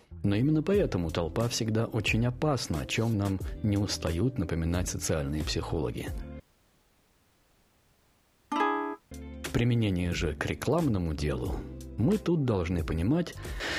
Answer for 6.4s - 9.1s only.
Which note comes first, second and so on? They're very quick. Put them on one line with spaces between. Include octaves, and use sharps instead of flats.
D4 E4 G#4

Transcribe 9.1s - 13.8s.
В применении же к рекламному делу мы тут должны понимать,